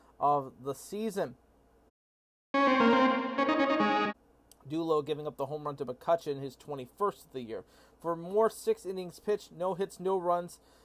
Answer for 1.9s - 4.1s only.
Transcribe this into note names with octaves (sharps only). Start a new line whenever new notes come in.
C#4
C4
A#3
C4
C#4
D#4
C#4
D#4
G#3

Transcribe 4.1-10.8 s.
Dulo giving up the home run to McCutchen, his 21st of the year. For Moore six innings pitched, no hits, no runs,